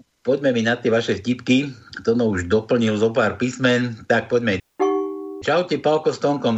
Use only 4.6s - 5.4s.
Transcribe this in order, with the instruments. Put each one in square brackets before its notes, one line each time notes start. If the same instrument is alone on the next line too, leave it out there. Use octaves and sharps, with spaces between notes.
[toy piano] D#4 G4 F#5 G#5 C#6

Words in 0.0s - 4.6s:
poďme mi na tie vaše vtipky. Tono už doplnil zo pár písmen. Tak poďme.